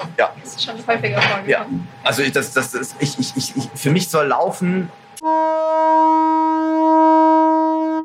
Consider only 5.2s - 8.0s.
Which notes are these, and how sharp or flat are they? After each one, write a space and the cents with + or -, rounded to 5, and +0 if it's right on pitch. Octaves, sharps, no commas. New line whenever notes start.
D#4 +35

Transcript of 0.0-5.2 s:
Ja. Das ist schon häufiger vorgekommen. Ja. Also ich, das, das ist, ich, ich, ich, für mich soll Laufen,